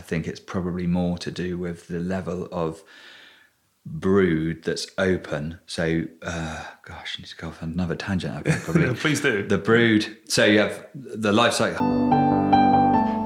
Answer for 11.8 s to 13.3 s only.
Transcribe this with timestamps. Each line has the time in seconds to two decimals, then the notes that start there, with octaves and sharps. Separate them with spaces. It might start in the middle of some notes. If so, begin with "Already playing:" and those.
Already playing: G2 D3 B3 A5
11.90 G1
12.11 D3 G5
12.31 G2
12.52 B3 G5
12.73 G1 G5
12.93 A3 A5